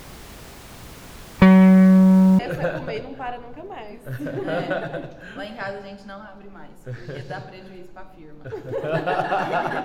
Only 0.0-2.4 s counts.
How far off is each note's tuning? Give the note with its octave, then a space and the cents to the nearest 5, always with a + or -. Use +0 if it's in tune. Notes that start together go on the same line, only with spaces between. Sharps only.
F#3 +30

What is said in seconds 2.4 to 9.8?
começa a comer e não para nunca mais. É. Lá em casa a gente não abre mais, porque dá prejuízo pra firma.